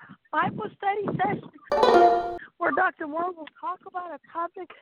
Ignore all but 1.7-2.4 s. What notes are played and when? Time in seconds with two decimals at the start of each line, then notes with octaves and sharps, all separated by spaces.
1.72 D5
1.77 A4
1.83 B4
1.88 A#4
1.94 F4